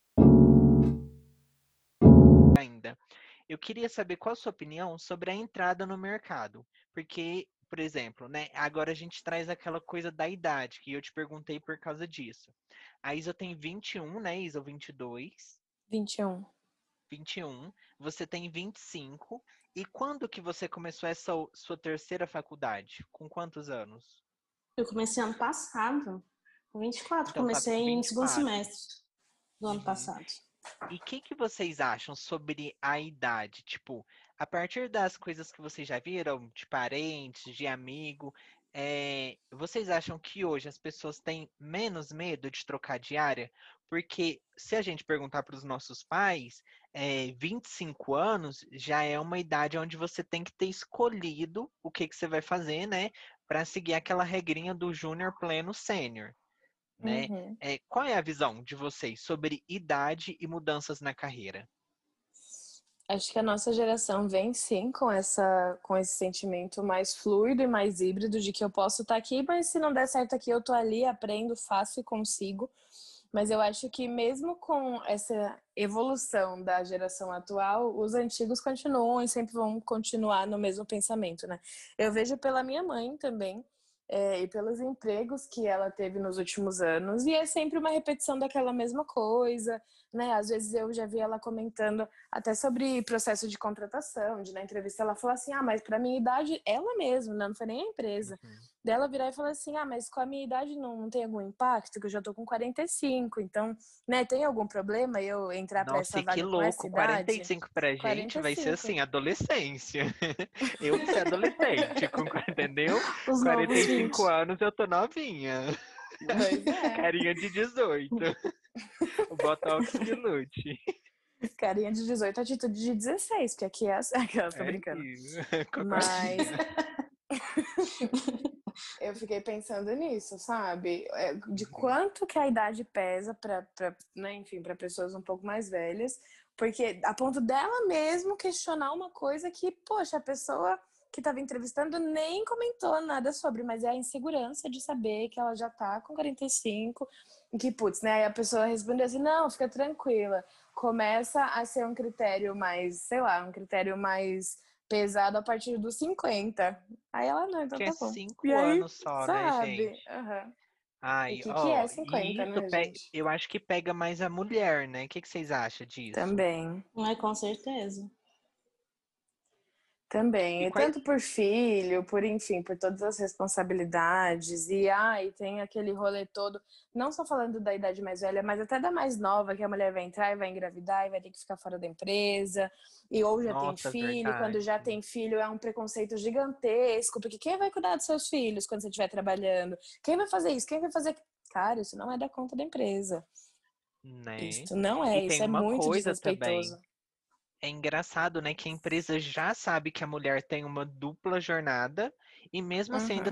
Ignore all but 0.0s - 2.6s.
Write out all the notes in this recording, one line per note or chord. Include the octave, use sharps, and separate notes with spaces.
D2 C#3 F#3 A#3
E1 D2 C#3 F#3 A#3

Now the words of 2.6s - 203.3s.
ainda. Eu queria saber qual a sua opinião sobre a entrada no mercado, porque por exemplo, né? Agora a gente traz aquela coisa da idade, que eu te perguntei por causa disso. A Isa tem 21, né, Isa? 22. 21. 21. Você tem 25. E quando que você começou essa sua terceira faculdade? Com quantos anos? Eu comecei ano passado. Com 24. Então, tá comecei tá 24. em segundo semestre do ano uhum. passado. E o que, que vocês acham sobre a idade? Tipo, a partir das coisas que vocês já viram, de parentes, de amigo, é, vocês acham que hoje as pessoas têm menos medo de trocar de área? Porque se a gente perguntar para os nossos pais, é, 25 anos já é uma idade onde você tem que ter escolhido o que, que você vai fazer, né? Para seguir aquela regrinha do júnior pleno sênior né? Uhum. É, qual é a visão de vocês sobre idade e mudanças na carreira? Acho que a nossa geração vem sim com essa com esse sentimento mais fluido e mais híbrido de que eu posso estar aqui, mas se não der certo aqui, eu tô ali, aprendo, faço e consigo. Mas eu acho que mesmo com essa evolução da geração atual, os antigos continuam e sempre vão continuar no mesmo pensamento, né? Eu vejo pela minha mãe também, é, e pelos empregos que ela teve nos últimos anos. E é sempre uma repetição daquela mesma coisa, né? Às vezes eu já vi ela comentando até sobre processo de contratação, de na entrevista ela falou assim: ah, mas para minha idade, ela mesma, né? não foi nem a empresa. Uhum. Dela virar e falar assim: ah, mas com a minha idade não, não tem algum impacto, que eu já tô com 45, então, né, tem algum problema eu entrar para essa vaga que louco, essa idade? 45 pra gente 45. vai ser assim, adolescência. eu ser adolescente, com, entendeu? Os 45 anos eu tô novinha. É. Carinha de 18. o Botox que lute. Carinha de 18, atitude de 16, porque aqui é assim. Aquela, tô é brincando. Mas. Fiquei pensando nisso, sabe? É, de uhum. quanto que a idade pesa para, né, enfim, para pessoas um pouco mais velhas, porque a ponto dela mesmo questionar uma coisa que, poxa, a pessoa que estava entrevistando nem comentou nada sobre, mas é a insegurança de saber que ela já tá com 45 e que, putz, né? Aí a pessoa respondeu assim: não, fica tranquila. Começa a ser um critério mais, sei lá, um critério mais pesado a partir dos 50. Aí ela não, então que tá é bom. cinco anos só, sabe? né, gente? Uhum. Ai, O que, ó, que é 50, né, pe- gente? eu acho que pega mais a mulher, né? O que que vocês acham disso? Também. Ai, com certeza. Também, E tanto por filho, por enfim, por todas as responsabilidades, e ai, tem aquele rolê todo, não só falando da idade mais velha, mas até da mais nova, que a mulher vai entrar e vai engravidar e vai ter que ficar fora da empresa, e ou já Nossa, tem filho, quando já verdade. tem filho é um preconceito gigantesco, porque quem vai cuidar dos seus filhos quando você estiver trabalhando? Quem vai fazer isso? Quem vai fazer. Cara, isso não é da conta da empresa. Né? Isso não é, E isso é muito coisa também. É engraçado, né, que a empresa já sabe que a mulher tem uma dupla jornada e mesmo assim ainda Uhum.